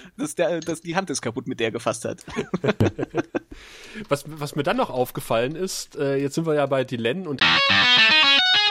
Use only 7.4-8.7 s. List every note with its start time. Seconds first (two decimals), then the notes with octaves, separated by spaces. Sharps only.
7.42 E2
7.57 C#5
7.70 G2
7.82 B3
7.98 A3
8.11 D#4
8.24 C#4
8.39 F#5
8.54 G#4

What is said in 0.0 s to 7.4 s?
das, der, das, die Hand ist kaputt, mit der er gefasst hat. was, was mir dann noch aufgefallen ist, äh, jetzt sind wir ja bei Dylan und